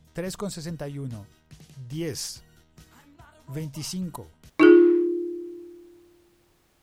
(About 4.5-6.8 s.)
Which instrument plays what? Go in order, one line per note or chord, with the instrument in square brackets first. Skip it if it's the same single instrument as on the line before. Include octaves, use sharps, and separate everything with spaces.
[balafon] D#4 F4 G#4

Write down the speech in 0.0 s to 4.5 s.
3,61, 10, 25,